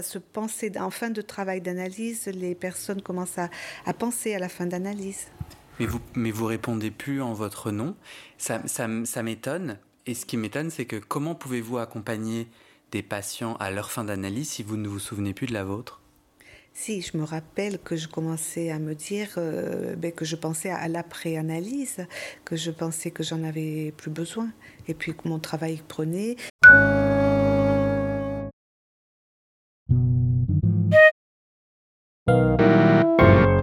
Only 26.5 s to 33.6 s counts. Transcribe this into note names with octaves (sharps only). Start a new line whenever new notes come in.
G#1 C#4 F#6
F#1 B2 B3
F#2 D3 D#3
G#2 E3 F3
D#5
B1 D#3 B3 F5
A#2 D#3 F#3 G3 E4
F#1 G2 A#2 F3 C5 C#6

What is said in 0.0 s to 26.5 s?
à se penser, en fin de travail d'analyse, les personnes commencent à, penser à la fin d'analyse. Mais vous, mais vous répondez plus en votre nom. Ça, ça, ça m'étonne. Et ce qui m'étonne, c'est que comment pouvez-vous accompagner des patients à leur fin d'analyse si vous ne vous souvenez plus de la vôtre? Si, je me rappelle que je commençais à me dire euh, ben, que je pensais à l'après-analyse, que je pensais que j'en avais plus besoin. Et puis que mon travail prenait,